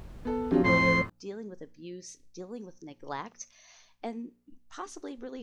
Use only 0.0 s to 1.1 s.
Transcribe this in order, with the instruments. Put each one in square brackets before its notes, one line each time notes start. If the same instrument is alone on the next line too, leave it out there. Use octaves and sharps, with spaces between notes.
[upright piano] B3 A4
[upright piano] F3 F#3 F4 [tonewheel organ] C4 D4 G4
[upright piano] F2 A2 [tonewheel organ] F3 C5 [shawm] C6